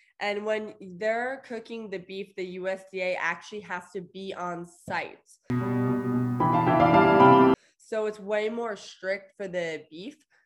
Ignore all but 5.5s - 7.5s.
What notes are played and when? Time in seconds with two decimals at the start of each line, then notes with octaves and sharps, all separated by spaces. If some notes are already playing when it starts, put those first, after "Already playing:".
Already playing: B2
5.61 G3
5.88 B2
6.14 B2
6.40 E3 G5 B5
6.53 F5 A5
6.67 E3 E5 G5
6.80 D5 F5
6.93 G3 F5 A5
7.20 C3 G5 B5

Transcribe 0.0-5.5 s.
And when they're cooking the beef, the USDA actually has to be on site.